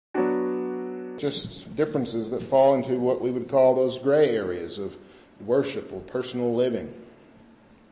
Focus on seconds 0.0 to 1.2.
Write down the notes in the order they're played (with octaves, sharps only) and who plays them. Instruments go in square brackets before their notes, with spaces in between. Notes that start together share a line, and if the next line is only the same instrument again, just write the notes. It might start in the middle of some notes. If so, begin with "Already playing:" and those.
[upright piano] F#3 B3 D4 F#4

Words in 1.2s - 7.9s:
just differences that fall into what we would call those gray areas of worship or personal living.